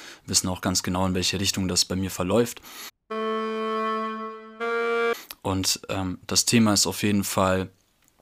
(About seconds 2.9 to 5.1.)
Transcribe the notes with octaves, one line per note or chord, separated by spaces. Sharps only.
A3
A#3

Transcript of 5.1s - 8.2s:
Und ähm, das Thema ist auf jeden Fall